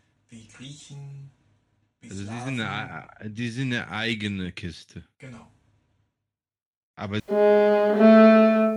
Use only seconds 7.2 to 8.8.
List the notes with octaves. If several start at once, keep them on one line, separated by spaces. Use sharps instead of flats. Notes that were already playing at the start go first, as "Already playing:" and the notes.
G#3
A3